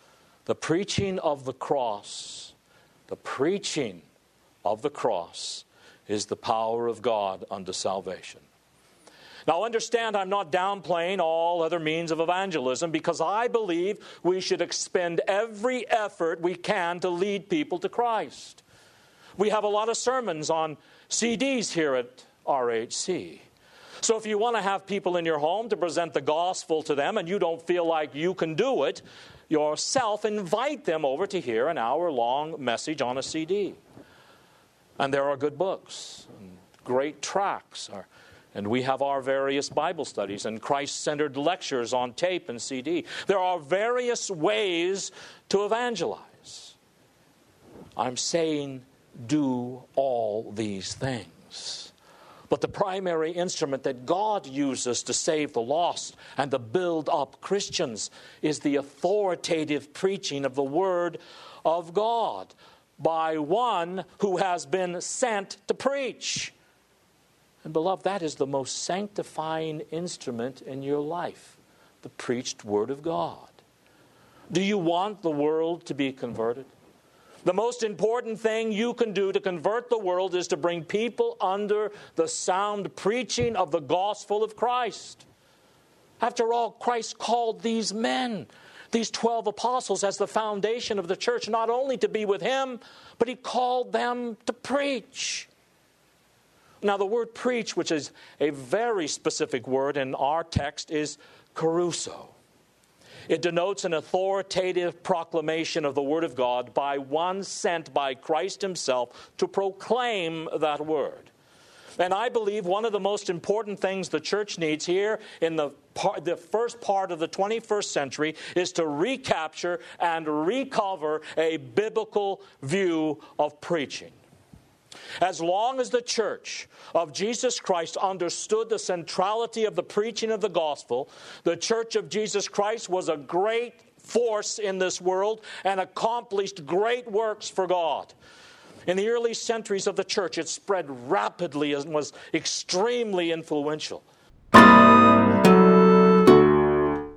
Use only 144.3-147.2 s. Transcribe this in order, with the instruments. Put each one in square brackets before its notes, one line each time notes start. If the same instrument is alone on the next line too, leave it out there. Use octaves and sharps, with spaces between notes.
[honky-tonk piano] C2 B5 A6 [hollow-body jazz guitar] G#2 A#3 C6 [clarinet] D#6
[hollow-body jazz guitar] F#3 [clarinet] A4
[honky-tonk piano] D2 [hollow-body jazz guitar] F#4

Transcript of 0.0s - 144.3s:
The preaching of the cross, the preaching of the cross is the power of God unto salvation. Now, understand, I'm not downplaying all other means of evangelism because I believe we should expend every effort we can to lead people to Christ. We have a lot of sermons on CDs here at RHC. So, if you want to have people in your home to present the gospel to them and you don't feel like you can do it yourself, invite them over to hear an hour long message on a CD. And there are good books, and great tracts. Are and we have our various Bible studies and Christ centered lectures on tape and CD. There are various ways to evangelize. I'm saying do all these things. But the primary instrument that God uses to save the lost and to build up Christians is the authoritative preaching of the Word of God by one who has been sent to preach. And, beloved, that is the most sanctifying instrument in your life the preached Word of God. Do you want the world to be converted? The most important thing you can do to convert the world is to bring people under the sound preaching of the gospel of Christ. After all, Christ called these men, these 12 apostles, as the foundation of the church, not only to be with Him, but He called them to preach. Now, the word preach, which is a very specific word in our text, is kerusso. It denotes an authoritative proclamation of the Word of God by one sent by Christ Himself to proclaim that Word. And I believe one of the most important things the church needs here in the, the first part of the 21st century is to recapture and recover a biblical view of preaching. As long as the church of Jesus Christ understood the centrality of the preaching of the gospel, the church of Jesus Christ was a great force in this world and accomplished great works for God. In the early centuries of the church, it spread rapidly and was extremely influential